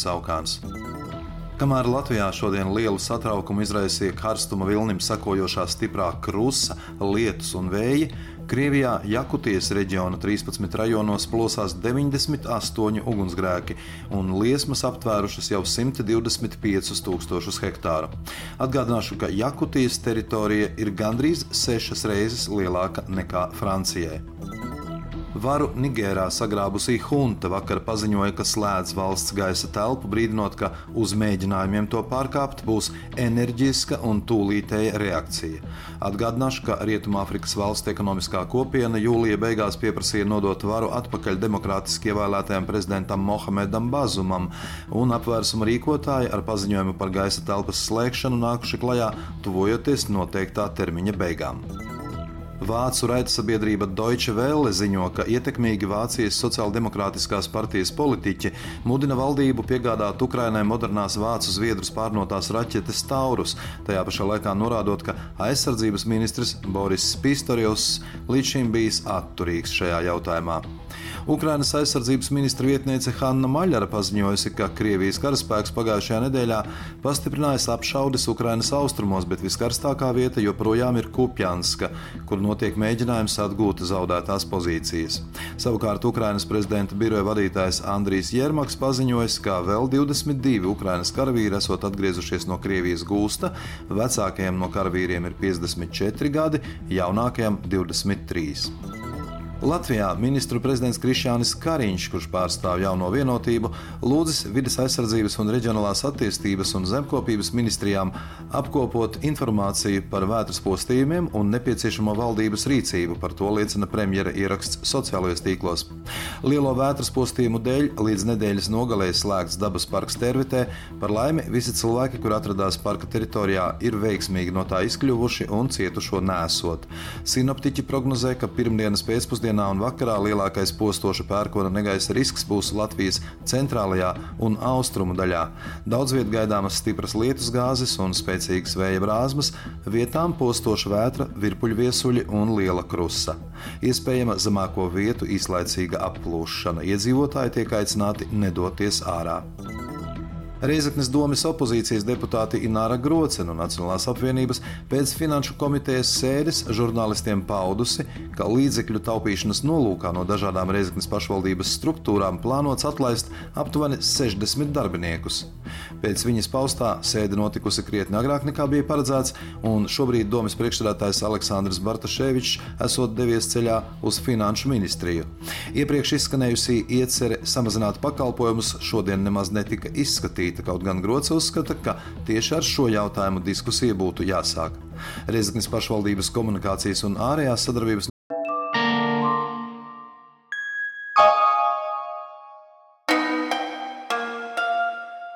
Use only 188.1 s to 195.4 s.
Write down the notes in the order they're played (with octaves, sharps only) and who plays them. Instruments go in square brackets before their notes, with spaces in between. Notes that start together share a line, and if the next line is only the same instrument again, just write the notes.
[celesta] D4 B4 E5
D6 E7
[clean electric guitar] D3 A#3 A#5
[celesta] C6 D6
[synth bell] G#6
D#5 F5 G#5 C#6 D#6
[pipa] B3 D#4
G5
A#3
F5